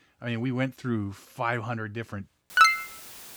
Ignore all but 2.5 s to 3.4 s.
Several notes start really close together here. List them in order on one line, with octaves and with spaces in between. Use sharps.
F#6 E6 C7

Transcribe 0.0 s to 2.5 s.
I mean, we went through 500 different